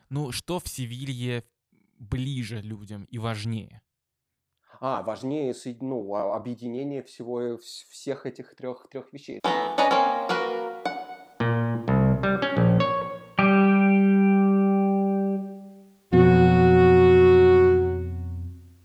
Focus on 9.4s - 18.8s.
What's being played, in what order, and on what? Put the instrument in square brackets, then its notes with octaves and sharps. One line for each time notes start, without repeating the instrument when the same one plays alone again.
[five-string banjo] E3 A3 B3 A#5
C#4 D4 B4 D#5 A#5
A#3 C4 C#4
A#3 F#4 A#4 B4
F#5
[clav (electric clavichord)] A#2
C2
G3
C#4
A#1
C#5
[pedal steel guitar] G3 G4
[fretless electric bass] F2 B2 [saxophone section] F#3 F#4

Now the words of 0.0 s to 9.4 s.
Ну, что в Севилье ближе людям и важнее? А, важнее ну, а, объединение всего, всех этих трех, трех вещей.